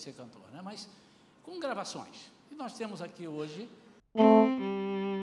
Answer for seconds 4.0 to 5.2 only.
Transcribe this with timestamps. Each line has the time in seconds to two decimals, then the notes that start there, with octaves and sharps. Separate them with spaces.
4.17 A3 C4
4.61 G3